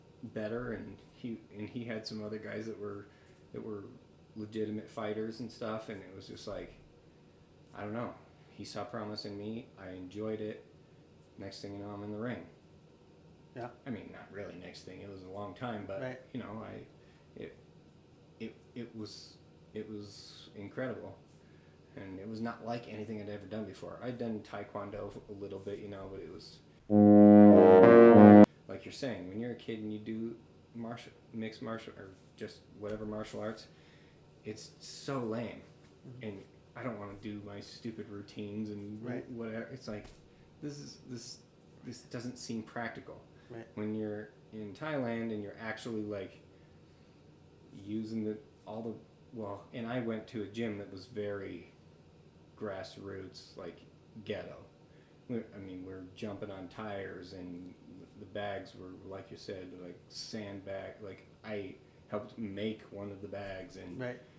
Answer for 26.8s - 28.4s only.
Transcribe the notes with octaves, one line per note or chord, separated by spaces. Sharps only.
G#2
F#2
A#2
G#2